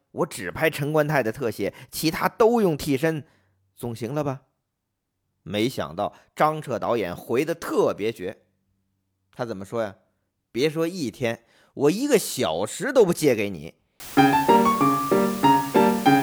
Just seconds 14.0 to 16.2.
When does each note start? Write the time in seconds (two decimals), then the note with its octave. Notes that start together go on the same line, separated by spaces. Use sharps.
14.17 C#3 G5
14.33 A5
14.48 G3 A#3 A#5
14.65 C#6
14.81 C#3 D6
15.11 G3 A#3
15.43 C#3 A#5
15.74 G3 A#3 A5
16.06 C#3 G5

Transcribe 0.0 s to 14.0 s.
我只拍陈冠泰的特写，其他都用替身，总行了吧？”没想到张彻导演回的特别绝，他怎么说呀？别说一天，我一个小时都不借给你。